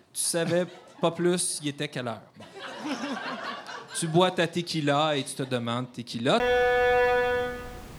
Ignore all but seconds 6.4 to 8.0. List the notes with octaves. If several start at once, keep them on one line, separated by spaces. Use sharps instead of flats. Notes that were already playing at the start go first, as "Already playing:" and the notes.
Already playing: B3